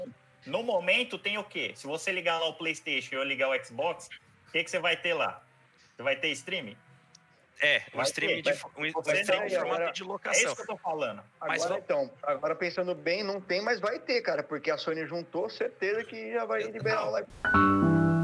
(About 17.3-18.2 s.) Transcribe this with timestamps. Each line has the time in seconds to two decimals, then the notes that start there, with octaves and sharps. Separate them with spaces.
17.45 F#6
17.54 G2 C#6 E6
17.82 E3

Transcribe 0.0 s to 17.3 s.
tem. No momento tem o quê? Se você ligar lá o PlayStation e eu ligar o Xbox, o que, que você vai ter lá? Você vai ter streaming? É, um Vai streaming ter, de, vai- um, streaming formato agora- de É locação. isso que eu tô falando. Mas Agora então, agora pensando bem, não tem, mas vai ter, cara, porque a Sony juntou, certeza que já vai liberar o live.